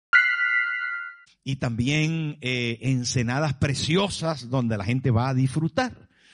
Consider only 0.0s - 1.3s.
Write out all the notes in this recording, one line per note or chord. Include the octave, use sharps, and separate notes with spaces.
F6 F#6 B6 C7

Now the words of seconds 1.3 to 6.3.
y también eh, ensenadas preciosas donde la gente va a disfrutar.